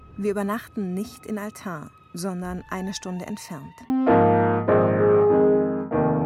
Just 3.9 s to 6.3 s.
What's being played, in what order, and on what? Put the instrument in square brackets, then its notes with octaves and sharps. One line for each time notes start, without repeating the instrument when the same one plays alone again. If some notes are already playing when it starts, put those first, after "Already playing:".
Already playing: [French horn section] C4
[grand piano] G#2 F3 A#3 F4
[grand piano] A#1 G#2 D#3 G#3 C4 [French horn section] G#4
[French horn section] G#4
[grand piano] F2 D#3 G#3
F1 D#2 D#3 A#3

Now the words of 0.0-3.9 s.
Wir übernachten nicht in Altar, sondern eine Stunde entfernt,